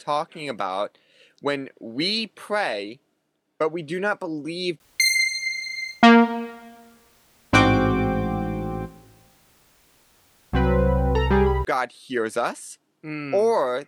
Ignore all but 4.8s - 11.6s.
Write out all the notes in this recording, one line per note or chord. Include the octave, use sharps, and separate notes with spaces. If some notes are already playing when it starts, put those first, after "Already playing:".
C7
A#3
A1 G#2 C4 F#4 G5 D6
C2 F#3 C4 B4
A4 A#5
G3 G4 G#4
B5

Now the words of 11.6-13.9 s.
God hears us Mm, or